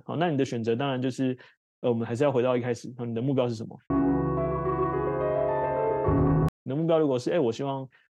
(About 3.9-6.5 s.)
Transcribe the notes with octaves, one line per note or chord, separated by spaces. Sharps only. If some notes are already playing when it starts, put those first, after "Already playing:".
Already playing: C#2 C#3 E3 F#4
E4
F#4
F#4
F#4
G#4
C5
D#5
E5
A5
C5
A4
G#4
E1 D#2 C#3 E3 F#4
F#4